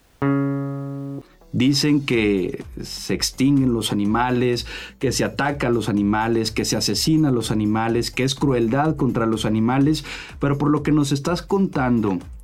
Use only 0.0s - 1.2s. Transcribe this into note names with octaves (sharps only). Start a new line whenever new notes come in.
C#3